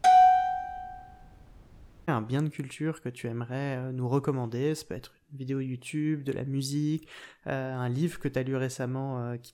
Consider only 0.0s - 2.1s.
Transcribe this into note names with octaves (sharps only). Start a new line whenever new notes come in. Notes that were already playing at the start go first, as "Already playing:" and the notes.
F#5 G5